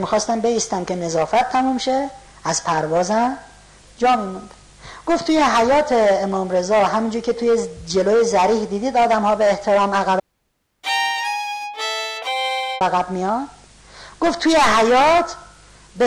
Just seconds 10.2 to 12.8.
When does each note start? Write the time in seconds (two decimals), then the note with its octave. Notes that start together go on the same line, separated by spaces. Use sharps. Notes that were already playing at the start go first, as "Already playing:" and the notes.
10.84 G5 A#5
11.22 G#5
11.75 A4 E5
12.23 C5 G5